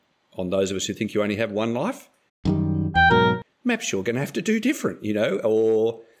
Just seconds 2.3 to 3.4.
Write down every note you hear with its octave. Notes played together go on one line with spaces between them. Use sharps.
F#2 D#3 G3
E2 G5
G#2 B2 F#3 A#4